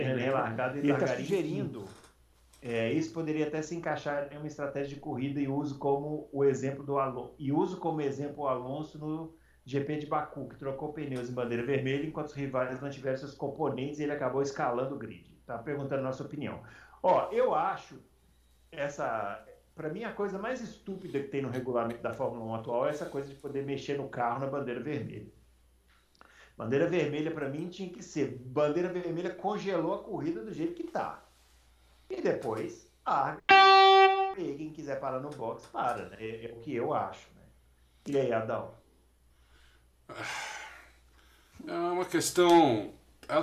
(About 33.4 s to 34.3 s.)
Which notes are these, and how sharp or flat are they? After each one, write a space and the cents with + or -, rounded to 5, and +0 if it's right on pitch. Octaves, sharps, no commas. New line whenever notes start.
G4 -25